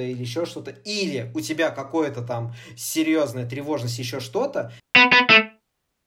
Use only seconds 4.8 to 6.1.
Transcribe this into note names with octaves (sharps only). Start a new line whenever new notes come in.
B3
B3
A3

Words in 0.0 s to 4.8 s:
или еще что-то, или у тебя какое-то там серьезная тревожность, еще что-то,